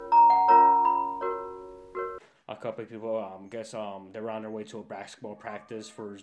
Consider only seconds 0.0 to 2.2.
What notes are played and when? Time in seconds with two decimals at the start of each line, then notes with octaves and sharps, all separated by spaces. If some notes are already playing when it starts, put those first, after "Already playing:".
Already playing: C#4 F4 A#4 C#5
0.12 A#5
0.30 F#5
0.48 C#4 F4 A#4 C#5 A#5
0.85 B5
1.21 F#4 A#4 C#5
1.95 F#4 A#4 C#5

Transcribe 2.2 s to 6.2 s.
a couple of people. Um, I guess um they were on their way to a basketball practice for his